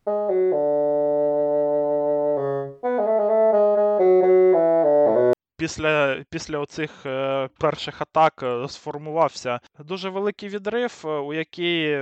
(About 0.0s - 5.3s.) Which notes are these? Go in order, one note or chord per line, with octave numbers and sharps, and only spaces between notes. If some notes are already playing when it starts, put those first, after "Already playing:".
G#3
F#3
D3
C#3
B3
G#3
A3
G#3
A3
G#3
G#3
F#3
F#3
E3
D3
A2
B2